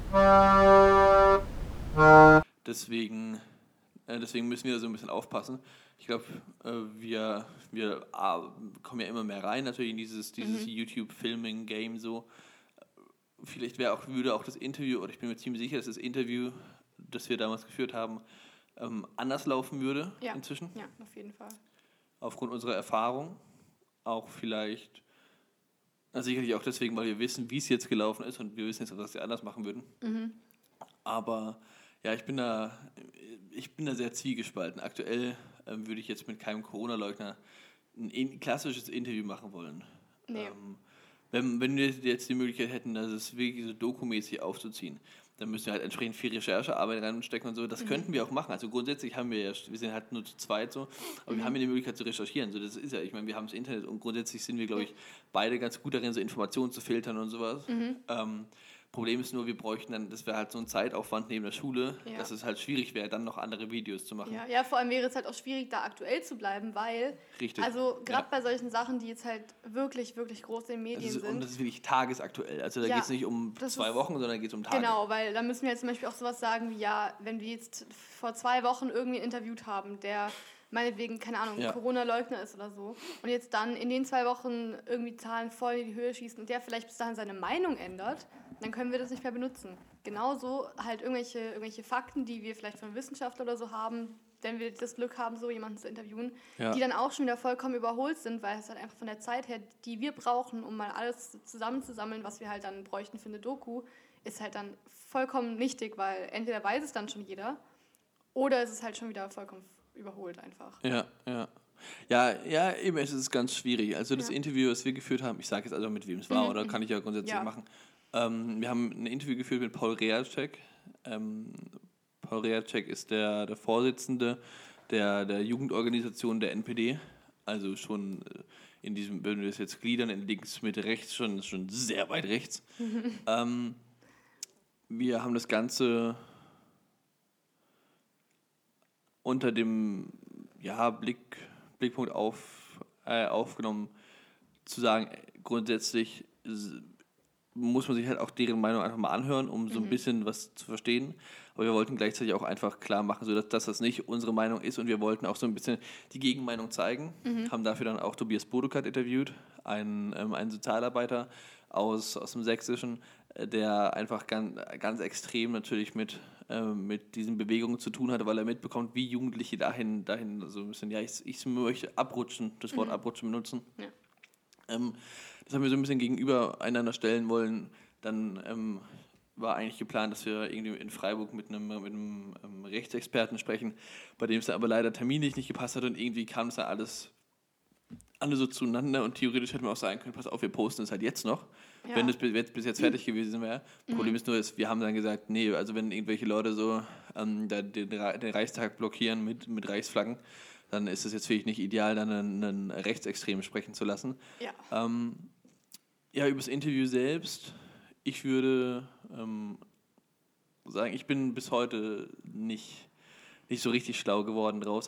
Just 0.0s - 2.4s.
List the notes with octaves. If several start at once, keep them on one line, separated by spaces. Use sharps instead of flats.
G3
D#3